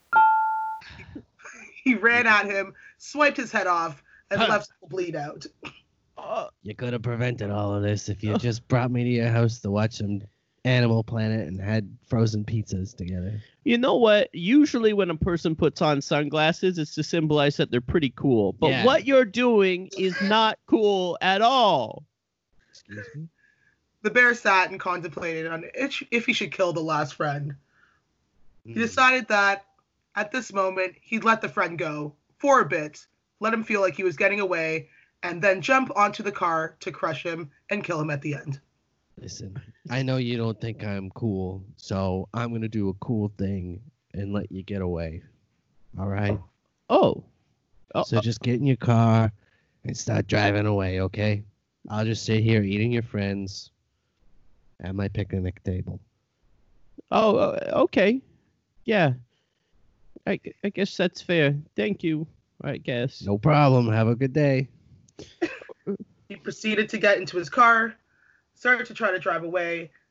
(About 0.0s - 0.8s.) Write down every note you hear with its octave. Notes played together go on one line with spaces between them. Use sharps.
A5 F6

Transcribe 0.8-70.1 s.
he ran at him, swiped his head off, and left the bleed out. You could have prevented all of this if you just brought me to your house to watch some Animal Planet and had frozen pizzas together. you know what? Usually, when a person puts on sunglasses, it's to symbolize that they're pretty cool. But Yeah. what you're doing is not cool at all. Excuse me. The bear sat and contemplated on if if he should kill the last friend. He Hmm. decided that at this moment he'd let the friend go for a bit, let him feel like he was getting away, and then jump onto the car to crush him and kill him at the end. Listen, I know you don't think I'm cool, so I'm gonna do a cool thing and let you get away. All right. Oh. Oh, So just get in your car and start driving away, okay? I'll just sit here eating your friends at my picnic table. oh, uh, okay. Yeah. I, I guess that's fair. Thank you. I guess. No problem. Have a good day. He proceeded to get into his car, started to try to drive away.